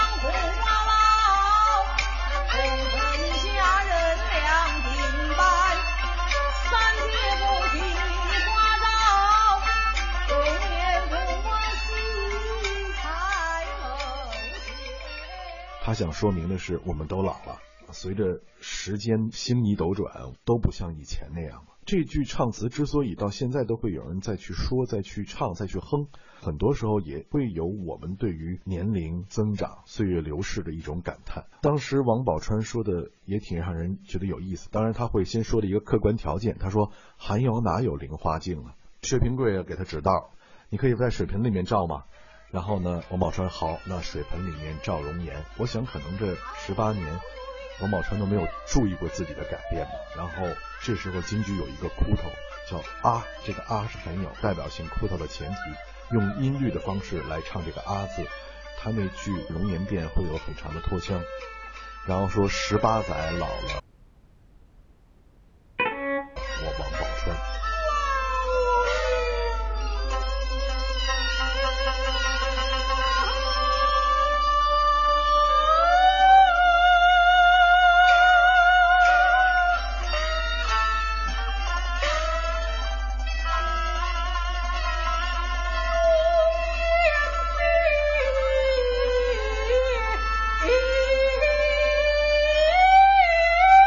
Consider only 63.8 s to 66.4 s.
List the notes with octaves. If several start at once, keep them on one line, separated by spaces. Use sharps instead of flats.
B4
A4
C#4